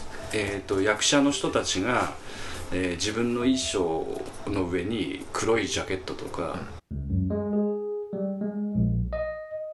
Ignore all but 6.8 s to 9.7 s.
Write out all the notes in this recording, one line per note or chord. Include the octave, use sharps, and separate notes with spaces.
C#2
F#2
G#3
G#4
G3
G#3
A#1
D#5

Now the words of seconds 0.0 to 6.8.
えー、と役者の人たちが、えー自分の衣装の上に黒いジャケットとか、